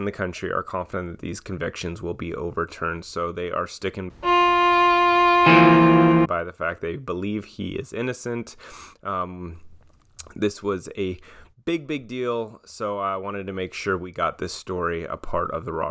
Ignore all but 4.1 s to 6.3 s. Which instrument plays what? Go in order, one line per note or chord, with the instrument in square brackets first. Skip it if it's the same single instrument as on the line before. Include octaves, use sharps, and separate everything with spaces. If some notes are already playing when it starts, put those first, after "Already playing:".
[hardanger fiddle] F4
[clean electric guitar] E3 F3 A#3